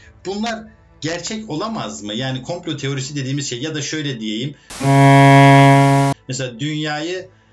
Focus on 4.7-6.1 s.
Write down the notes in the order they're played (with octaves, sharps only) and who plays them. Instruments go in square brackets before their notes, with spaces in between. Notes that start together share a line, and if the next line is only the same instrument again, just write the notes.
[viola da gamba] C#3